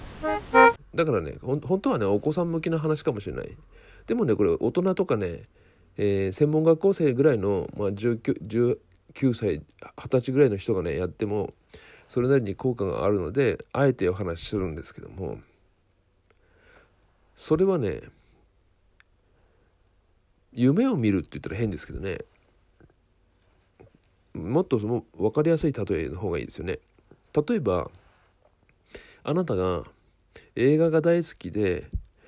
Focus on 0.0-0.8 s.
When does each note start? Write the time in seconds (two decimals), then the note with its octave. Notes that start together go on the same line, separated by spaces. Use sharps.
0.23 D#4 G#4
0.54 C4 A#4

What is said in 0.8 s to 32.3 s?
だからね本当はねお子さん向きな話かもしれない。でもねこれ大人とかね、えー、専門学校生ぐらいの、まあ19、19歳 20歳ぐらいの人がねやっても それなりに効果があるのであえてお話しするんですけども。それはね夢を見るって言ったら変ですけどね。もっとその分かりやすい例えの方がいいですよね。例えばあなたが映画が大好きで